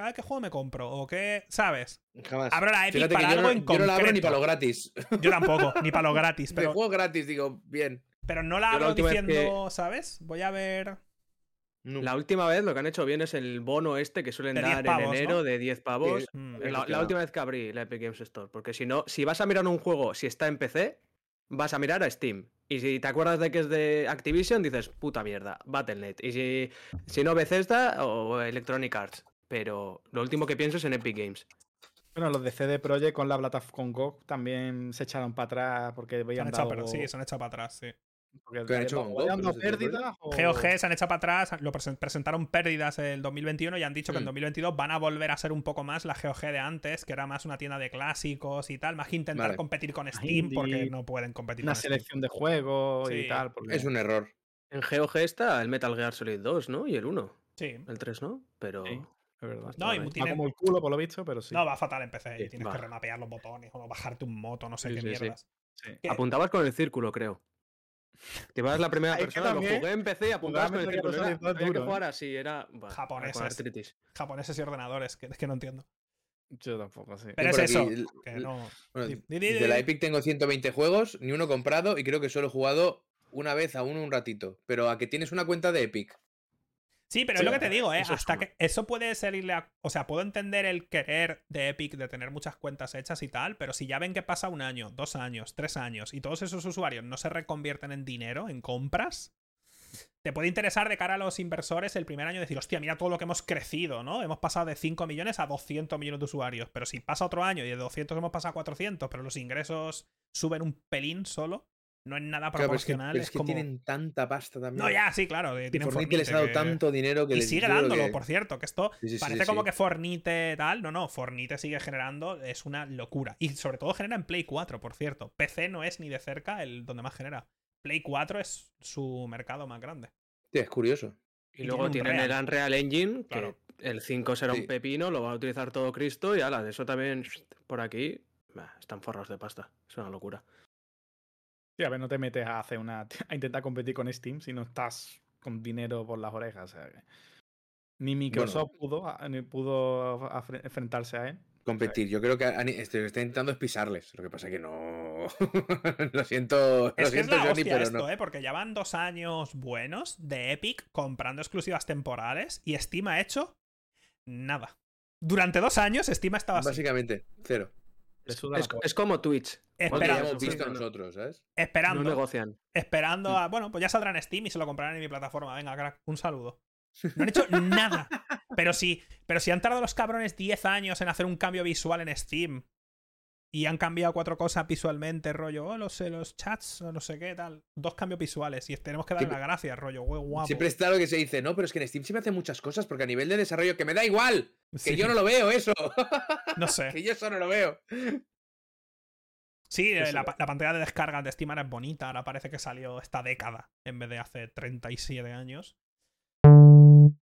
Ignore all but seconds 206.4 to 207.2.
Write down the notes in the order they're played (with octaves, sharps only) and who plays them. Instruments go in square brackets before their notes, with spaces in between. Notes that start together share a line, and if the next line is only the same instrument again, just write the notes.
[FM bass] D3